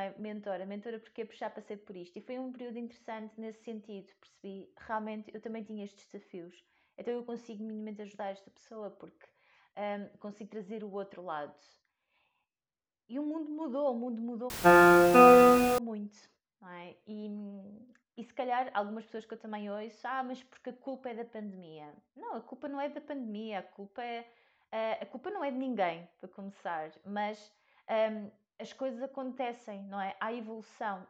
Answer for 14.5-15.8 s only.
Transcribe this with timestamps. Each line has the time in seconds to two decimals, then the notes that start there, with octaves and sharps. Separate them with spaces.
14.65 F3
15.14 B3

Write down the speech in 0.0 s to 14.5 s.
é? Mentora, mentora porque puxar passei por isto. E foi um período interessante nesse sentido, percebi, realmente eu também tinha estes desafios. Então eu consigo minimamente ajudar esta pessoa porque um, consigo trazer o outro lado. E o mundo mudou, o mundo mudou